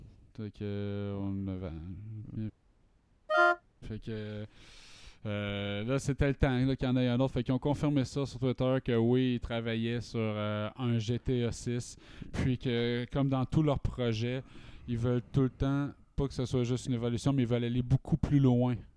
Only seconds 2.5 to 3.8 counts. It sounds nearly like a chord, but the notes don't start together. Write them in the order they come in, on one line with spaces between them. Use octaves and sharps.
D#5 F5 F4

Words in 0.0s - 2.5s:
Fait que, euh, on a 9 ans.